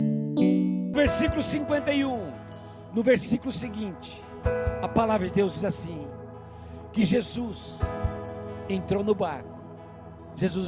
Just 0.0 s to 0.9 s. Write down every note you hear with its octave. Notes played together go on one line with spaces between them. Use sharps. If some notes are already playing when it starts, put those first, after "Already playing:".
Already playing: D3 A3 D4
F#3 B3 D4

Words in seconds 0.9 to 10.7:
versículo 51, no versículo seguinte, a palavra de Deus diz assim: que Jesus entrou no barco Jesus